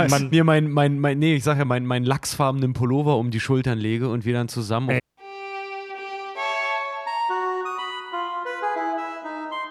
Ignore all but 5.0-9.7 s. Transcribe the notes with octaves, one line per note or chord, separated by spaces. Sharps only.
G4
G4
C#5 E5 A5
A#5
F#4
D#6
B5
F4
B4
G#4
E4
E5
D#4
C6